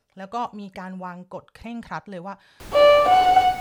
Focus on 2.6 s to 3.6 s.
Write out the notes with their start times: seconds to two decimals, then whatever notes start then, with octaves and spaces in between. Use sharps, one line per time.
2.74 D5
3.09 F#5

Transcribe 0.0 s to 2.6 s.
แล้วก็มีการวางกฎเคร่งครัดเลยว่า